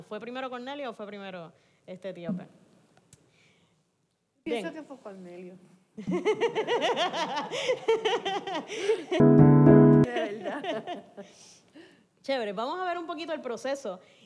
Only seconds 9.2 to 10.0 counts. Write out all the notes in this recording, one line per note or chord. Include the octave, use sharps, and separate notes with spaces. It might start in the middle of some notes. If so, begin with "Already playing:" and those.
Already playing: D3 G#3 B3 E4
D3
G#3 B3 E4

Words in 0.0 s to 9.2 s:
¿fue primero Cornelio o fue primero este etíope? Pienso que fue Cornelio. De